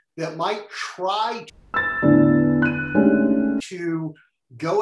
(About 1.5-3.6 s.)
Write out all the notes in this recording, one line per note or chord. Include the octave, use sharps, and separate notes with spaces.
E6 A6
E2 A2 D3 E3 B3 D4
F#6 D#7
D#3 G#3 A3 C#4 D4 G4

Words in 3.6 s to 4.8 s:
to go